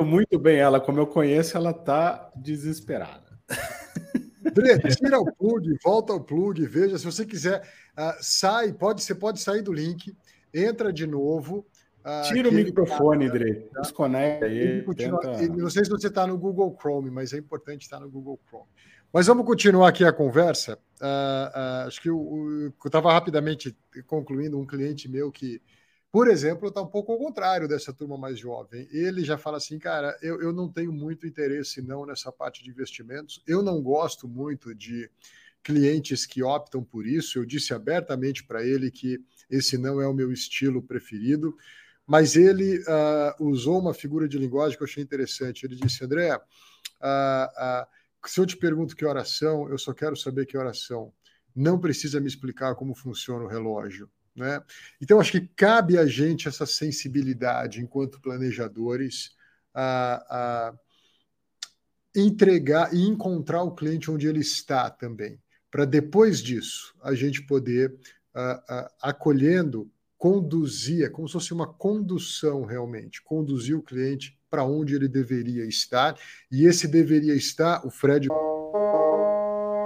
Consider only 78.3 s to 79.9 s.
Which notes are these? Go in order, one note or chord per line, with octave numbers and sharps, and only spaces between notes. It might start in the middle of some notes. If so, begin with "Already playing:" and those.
Already playing: D#3
G#3
D#3
G#3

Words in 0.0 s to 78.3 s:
muito bem ela como eu conheço, ela está desesperada. Dre, tira o plug, volta ao plug, veja. Se você quiser, uh, sai, pode, você pode sair do link, entra de novo. Uh, tira o microfone, cara, Dre. Tá? Desconecta aí. Tenta... Não sei se você está no Google Chrome, mas é importante estar no Google Chrome. Mas vamos continuar aqui a conversa. Uh, acho que eu estava rapidamente concluindo um cliente meu que por exemplo, está um pouco ao contrário dessa turma mais jovem. Ele já fala assim, cara, eu, eu não tenho muito interesse não nessa parte de investimentos. Eu não gosto muito de clientes que optam por isso. Eu disse abertamente para ele que esse não é o meu estilo preferido. Mas ele uh, usou uma figura de linguagem que eu achei interessante. Ele disse, André, uh, uh, se eu te pergunto que oração, eu só quero saber que oração. Não precisa me explicar como funciona o relógio. Né? Então, acho que cabe a gente essa sensibilidade, enquanto planejadores, a, a entregar e encontrar o cliente onde ele está também, para depois disso a gente poder, acolhendo, conduzir, é como se fosse uma condução realmente, conduzir o cliente para onde ele deveria estar. E esse deveria estar, o Fred